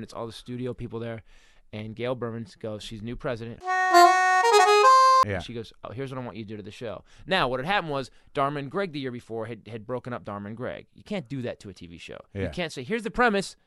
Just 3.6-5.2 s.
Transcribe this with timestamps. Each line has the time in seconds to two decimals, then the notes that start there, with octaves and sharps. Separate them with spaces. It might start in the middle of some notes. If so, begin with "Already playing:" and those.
3.63 F#4
3.93 F4
4.04 F#4
4.43 A#4
4.52 G#4
4.59 F#4
4.66 G#4
4.84 C5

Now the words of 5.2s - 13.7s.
Yeah. And she goes, oh, here's what I want you to do to the show. Now, what had happened was Dharma and Greg the year before had, had broken up Dharma and Greg. You can't do that to a TV show. Yeah. You can't say, here's the premise.